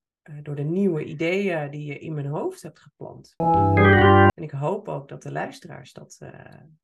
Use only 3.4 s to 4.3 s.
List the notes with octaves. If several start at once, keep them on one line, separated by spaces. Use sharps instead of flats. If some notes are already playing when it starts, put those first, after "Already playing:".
Already playing: E3
G2
G3 G#4
G4
F#4
G2 F4 G4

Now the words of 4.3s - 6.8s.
En ik hoop ook dat de luisteraars dat, eh,